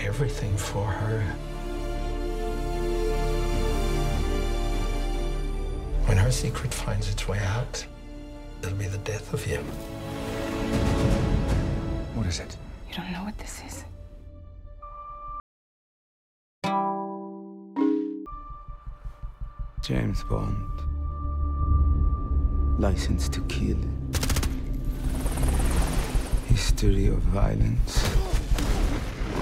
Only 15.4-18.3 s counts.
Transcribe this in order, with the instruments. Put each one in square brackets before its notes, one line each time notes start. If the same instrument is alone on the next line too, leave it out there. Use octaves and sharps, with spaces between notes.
[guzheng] G3 E4
[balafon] C#4 D#4 G#4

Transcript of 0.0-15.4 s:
everything for her. When her secret finds its way out, It'll be the death of you. What is it? You don't know what this is?